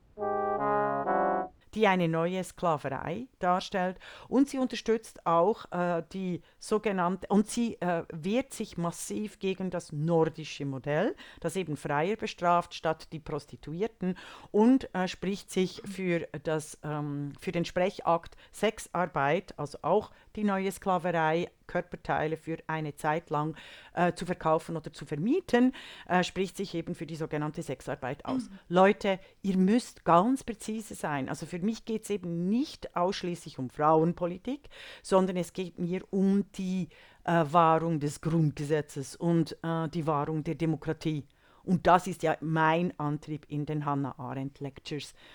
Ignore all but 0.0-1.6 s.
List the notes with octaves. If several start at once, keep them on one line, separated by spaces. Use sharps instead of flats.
G#2 G#3 G4
C#3 G#3
F3 G3 C#4 D4 E4 F#4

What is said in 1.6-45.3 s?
die eine neue Sklaverei darstellt. Und sie unterstützt auch äh, die sogenannte, und sie äh, wehrt sich massiv gegen das nordische Modell, das eben Freier bestraft statt die Prostituierten und äh, spricht sich für, das, ähm, für den Sprechakt Sexarbeit, also auch die neue Sklaverei, Körperteile für eine Zeit lang äh, zu verkaufen oder zu vermieten, äh, spricht sich eben für die sogenannte Sexarbeit aus. Mhm. Leute, ihr müsst ganz präzise sein. Also für mich geht es eben nicht ausschließlich um Frauenpolitik, sondern es geht mir um die äh, Wahrung des Grundgesetzes und äh, die Wahrung der Demokratie. Und das ist ja mein Antrieb in den Hannah Arendt Lectures.